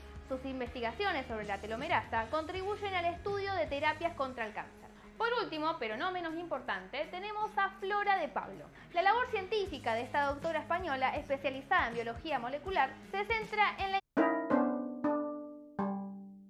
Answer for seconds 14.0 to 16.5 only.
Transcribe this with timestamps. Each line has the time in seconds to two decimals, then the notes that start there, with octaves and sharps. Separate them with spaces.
14.17 C#4 D#4 E4 A#4
14.50 B3 C#4 D4 C5
15.04 D4
15.79 G3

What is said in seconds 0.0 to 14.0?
Sus investigaciones sobre la telomerasa contribuyen al estudio de terapias contra el cáncer. Por último, pero no menos importante, tenemos a Flora de Pablo. La labor científica de esta doctora española, especializada en biología molecular, se centra en la